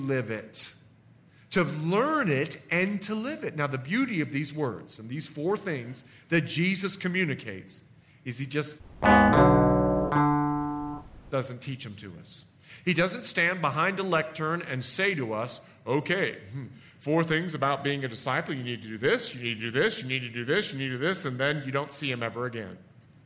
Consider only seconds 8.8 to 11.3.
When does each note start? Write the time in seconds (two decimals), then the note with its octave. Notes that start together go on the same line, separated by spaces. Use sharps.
9.03 D#2 G#2 B3
9.33 B1 D3
10.12 D3